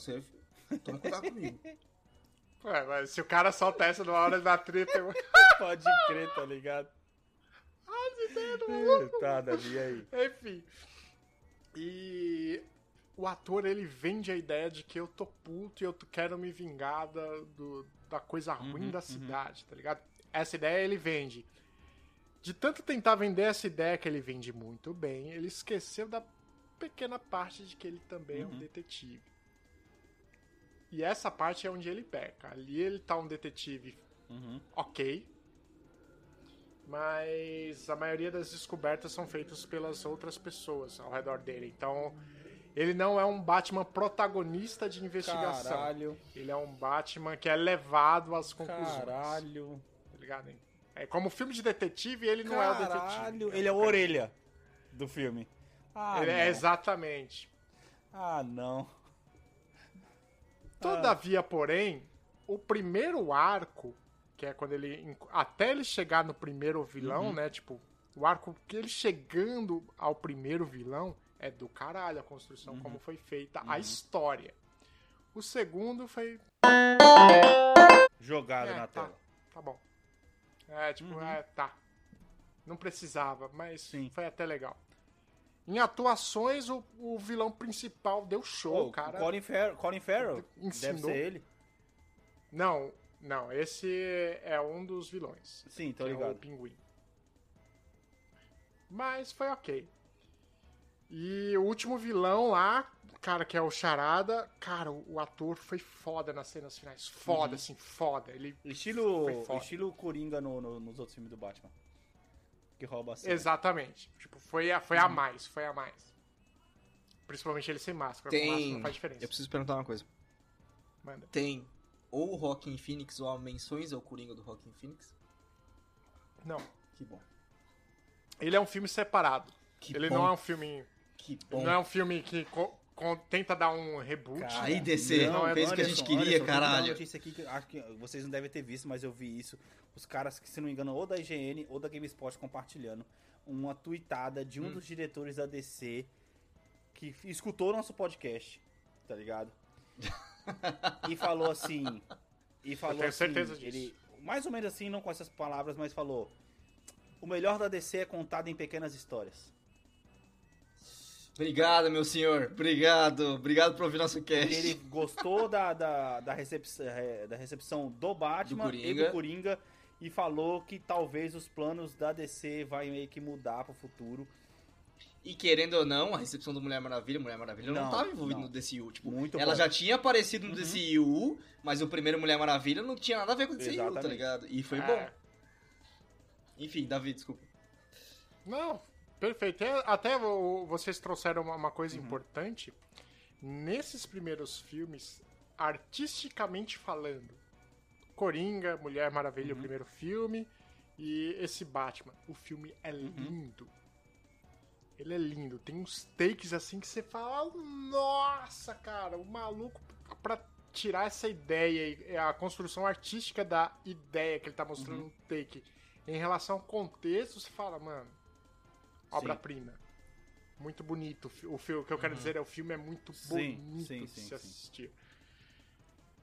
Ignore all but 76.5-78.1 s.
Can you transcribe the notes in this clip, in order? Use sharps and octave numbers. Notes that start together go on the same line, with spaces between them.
B3
D4
G3
F3
C4
F4
C5